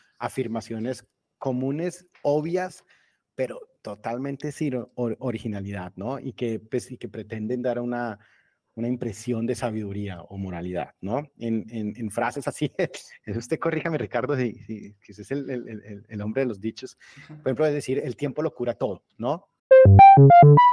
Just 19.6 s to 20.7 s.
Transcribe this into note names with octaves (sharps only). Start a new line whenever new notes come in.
C5
G2
G5
C#3
F5
D3
B5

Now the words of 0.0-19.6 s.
afirmaciones comunes, obvias, pero totalmente sin originalidad, ¿no? Y que, pues, y que pretenden dar una, una impresión de sabiduría o moralidad, ¿no? En, en, frases así, usted corríjame, Ricardo, si, si, ese es el, el, el, hombre de los dichos. Por ejemplo, es decir, el tiempo lo cura todo, ¿no?